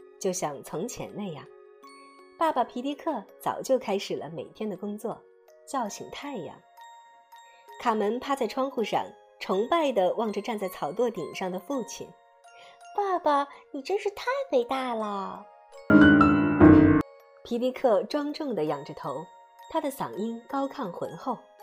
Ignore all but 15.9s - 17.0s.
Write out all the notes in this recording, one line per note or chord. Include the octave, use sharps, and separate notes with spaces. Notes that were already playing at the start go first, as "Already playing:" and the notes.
Already playing: G2 D#3 G#3 C#4 F6
F#6
E6
G1 F#2 D#3